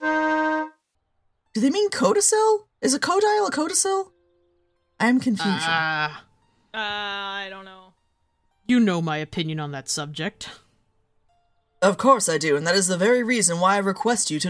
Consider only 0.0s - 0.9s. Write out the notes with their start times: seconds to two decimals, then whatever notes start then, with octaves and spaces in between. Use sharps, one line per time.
0.02 D#4 C5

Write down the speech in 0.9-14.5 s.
Do they mean codicil? Is a codile a codicil? I am confused. Ah, Uh, I don't know. you know my opinion on that subject. of course I do, and that is the very reason why I request you to